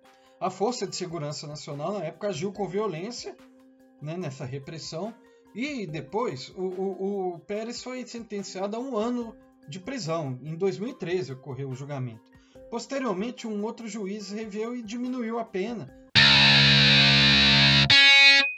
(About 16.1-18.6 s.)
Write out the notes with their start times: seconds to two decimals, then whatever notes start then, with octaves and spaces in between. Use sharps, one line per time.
16.16 C#2
17.91 C#4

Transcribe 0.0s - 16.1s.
A Força de Segurança Nacional, na época, agiu com violência né, nessa repressão e depois o, o, o Pérez foi sentenciado a um ano de prisão. Em 2013 ocorreu o julgamento. Posteriormente, um outro juiz reviu e diminuiu a pena,